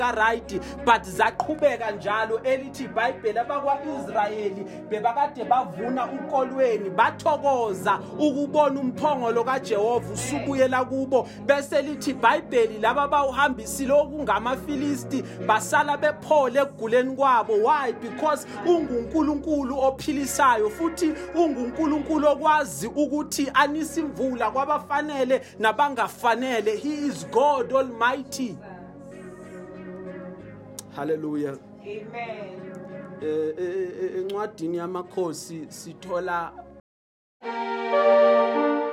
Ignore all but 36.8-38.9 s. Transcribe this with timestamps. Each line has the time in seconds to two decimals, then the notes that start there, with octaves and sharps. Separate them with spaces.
37.43 A#3 G4 A#4
37.93 D5
38.54 D4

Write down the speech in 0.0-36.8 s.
ka right but zaqhubeka njalo elithi iBhayibheli abakwaIsrayeli bebakade bavuna ukolweni bathokoza ukubona umphongolo kaJehova usubuyela kubo. Bese lithi iBhayibheli laba bawuhambisile okungamaFilisti basala bephole ekuguleni kwabo. Why? Because unguNkulunkulu ophilisayo futhi unguNkulunkulu okwazi ukuthi anise imvula kwabafanele nabangafanele. He is God almighty. Hallelujah. Amen. eh eh, eh, encwadini yamakhosi sithola